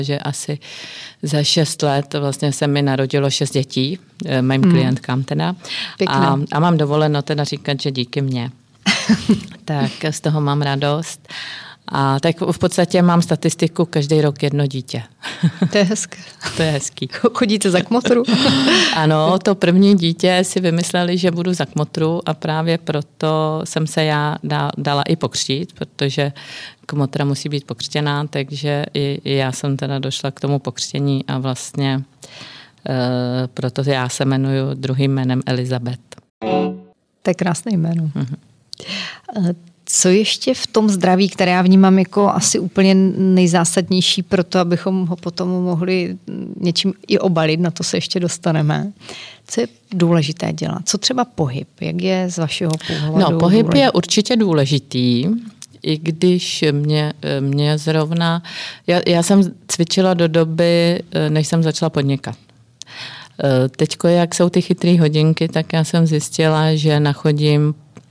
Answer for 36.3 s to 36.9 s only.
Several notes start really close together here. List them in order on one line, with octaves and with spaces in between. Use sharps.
A2 F#3 D3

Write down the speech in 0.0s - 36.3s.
že asi za šest let vlastně se mi narodilo šest dětí, eh, mým hmm. klientkám teda. A, a mám dovoleno teda říkat, že díky mně. tak z toho mám radost. A tak v podstatě mám statistiku každý rok jedno dítě. To je hezké. to je hezký. Chodíte za kmotru? ano, to první dítě si vymysleli, že budu za kmotru a právě proto jsem se já dala i pokřtít, protože kmotra musí být pokřtěná, takže i, i já jsem teda došla k tomu pokřtění a vlastně e, proto já se jmenuju druhým jménem Elizabeth.